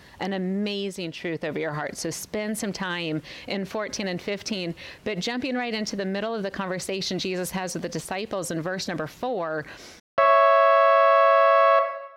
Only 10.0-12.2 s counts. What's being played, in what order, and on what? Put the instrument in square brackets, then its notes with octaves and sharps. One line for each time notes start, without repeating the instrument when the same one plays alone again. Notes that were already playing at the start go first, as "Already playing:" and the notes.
[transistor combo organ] C#5 E5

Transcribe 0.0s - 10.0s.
an amazing truth over your heart. So spend some time in 14 and 15. But jumping right into the middle of the conversation Jesus has with the disciples in verse number four,